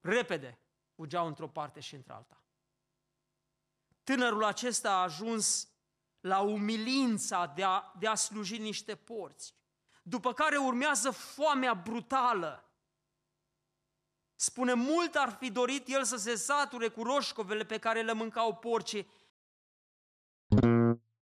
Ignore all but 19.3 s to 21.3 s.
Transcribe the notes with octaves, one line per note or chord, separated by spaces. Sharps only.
G#2
C3
A#2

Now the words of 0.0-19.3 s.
repede, fugeau într-o parte și într-alta. Tânărul acesta a ajuns la umilința de a, de a sluji niște porți, după care urmează foamea brutală, Spune, mult ar fi dorit el să se sature cu roșcovele pe care le mâncau porcii,